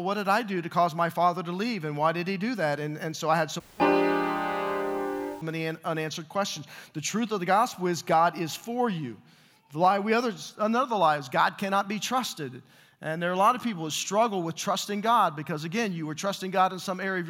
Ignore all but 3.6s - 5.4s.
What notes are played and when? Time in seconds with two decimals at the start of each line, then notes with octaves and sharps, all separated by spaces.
3.80 F3 G#3 D4 G4 G#5 A#5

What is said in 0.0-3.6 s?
what did I do to cause my father to leave? And why did he do that? And, and so I had so